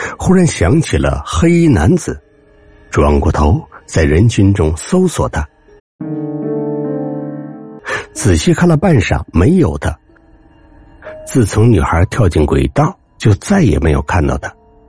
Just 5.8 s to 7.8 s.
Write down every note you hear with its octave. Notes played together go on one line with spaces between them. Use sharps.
D3 D#3
A3
C4